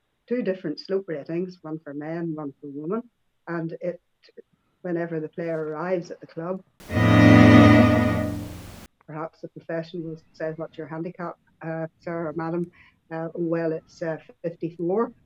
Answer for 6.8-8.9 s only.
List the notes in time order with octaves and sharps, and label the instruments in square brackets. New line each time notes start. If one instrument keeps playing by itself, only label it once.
[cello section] F2 A2 B3 D4 D#5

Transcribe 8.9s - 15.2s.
perhaps the professional says, "What's your handicap, uh, sir or madam?" Uh, oh, well, it's uh, 54.